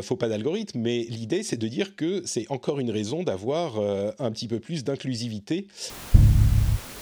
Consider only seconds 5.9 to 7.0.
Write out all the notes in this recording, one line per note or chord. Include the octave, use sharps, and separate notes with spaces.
D1 A1 G#2 C#3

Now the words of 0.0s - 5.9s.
faut pas d'algorithme, mais l'idée c'est de dire que c'est encore une raison d'avoir euh, un petit peu plus d'inclusivité